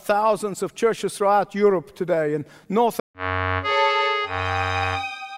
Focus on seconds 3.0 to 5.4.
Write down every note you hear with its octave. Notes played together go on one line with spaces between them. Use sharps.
F#2
G#4 A4 C#5
F#2 G5 D#6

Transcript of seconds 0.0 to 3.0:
thousands of churches throughout Europe today and North